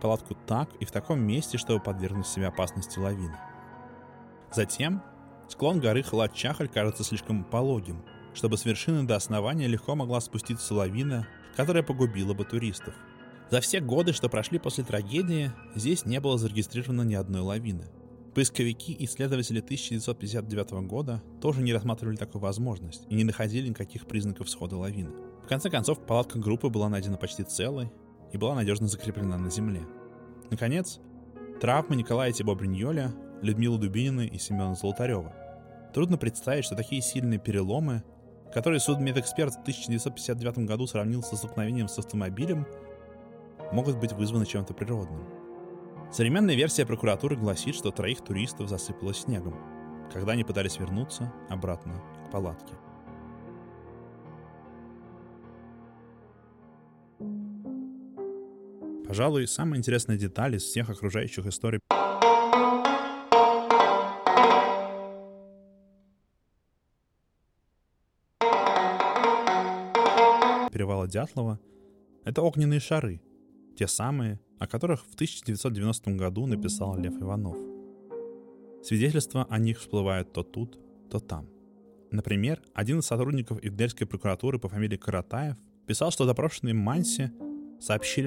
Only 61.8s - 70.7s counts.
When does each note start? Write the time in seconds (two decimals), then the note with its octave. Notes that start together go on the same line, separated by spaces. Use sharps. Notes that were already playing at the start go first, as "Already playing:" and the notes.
61.91 G3
62.22 A#3
62.53 B3
62.85 C#4
63.32 A#3
63.70 A#3
63.80 G3
64.27 F#3
64.37 B3
64.43 A#3
64.50 G3
68.41 A#3
68.53 G3
68.66 G3
68.76 F#3
69.00 G3
69.16 B3
69.24 A#3
69.47 F#3
69.95 A#3
70.06 G3
70.17 A#3
70.42 B3